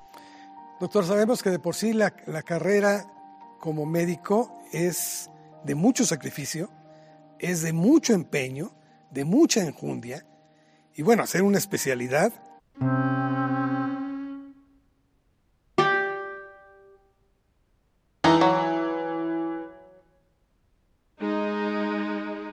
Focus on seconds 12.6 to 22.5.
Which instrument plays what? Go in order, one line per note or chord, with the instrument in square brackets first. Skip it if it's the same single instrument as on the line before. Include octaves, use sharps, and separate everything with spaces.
[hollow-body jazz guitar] C3 [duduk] C4 [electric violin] C#4
[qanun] G4 D5 G5
[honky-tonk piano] E3 [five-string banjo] G#3 D#4 A4
[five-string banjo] F#3
[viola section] G#3 D#4